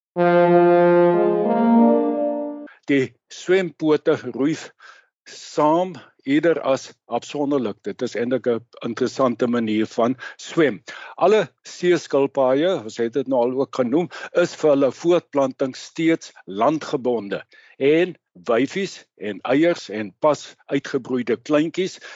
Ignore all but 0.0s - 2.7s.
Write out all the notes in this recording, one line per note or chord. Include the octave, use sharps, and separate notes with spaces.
F3
F3
G#3
A#3
D4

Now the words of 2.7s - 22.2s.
Die swempote roei saam eerder as afsonderlik. Dit is eintlik 'n interessante manier van swem. Alle seeskilpaaie, ons het dit nou al ook genoem, is vir hulle voortplanting steeds landgebonde. En wyfies en eiers en pas uitgebroeide kleintjies